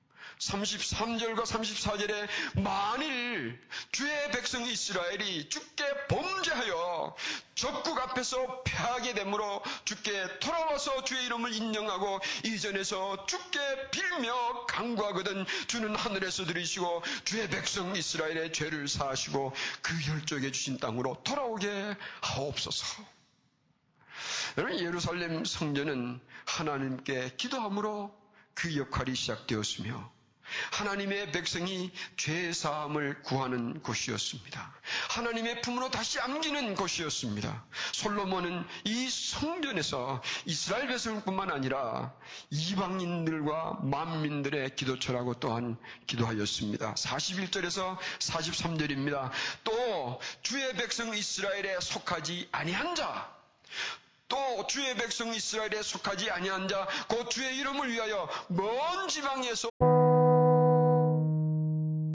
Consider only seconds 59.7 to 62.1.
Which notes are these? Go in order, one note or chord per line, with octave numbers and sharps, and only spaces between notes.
D#3 B3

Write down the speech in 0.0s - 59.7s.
33절과 34절에 만일 주의 백성 이스라엘이 주께 범죄하여 적국 앞에서 패하게 되므로 주께 돌아와서 주의 이름을 인정하고 이전에서 주께 빌며 강구하거든 주는 하늘에서 들으시고 주의 백성 이스라엘의 죄를 사하시고 그 혈족에 주신 땅으로 돌아오게 하옵소서. 여러분 예루살렘 성전은 하나님께 기도함으로 그 역할이 시작되었으며 하나님의 백성이 죄 사함을 구하는 곳이었습니다. 하나님의 품으로 다시 안기는 곳이었습니다. 솔로몬은 이 성전에서 이스라엘 백성뿐만 아니라 이방인들과 만민들의 기도처라고 또한 기도하였습니다. 41절에서 43절입니다. 또 주의 백성 이스라엘에 속하지 아니한 자, 또 주의 백성 이스라엘에 속하지 아니한 자, 곧 주의 이름을 위하여 먼 지방에서